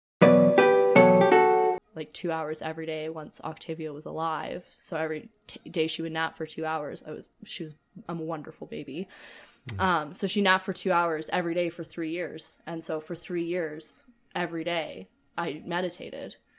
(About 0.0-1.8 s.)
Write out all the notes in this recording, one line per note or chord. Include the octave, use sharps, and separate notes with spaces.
E2 B2 F#3 B4 D5
G4 B4
E2 B2 F#3 A4 C#5
G4
F#4 A4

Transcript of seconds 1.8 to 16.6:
like two hours every day once Octavia was alive. So every t- day she would nap for two hours. I was she was I'm a wonderful baby. Um, so she napped for two hours every day for three years, and so for three years every day I meditated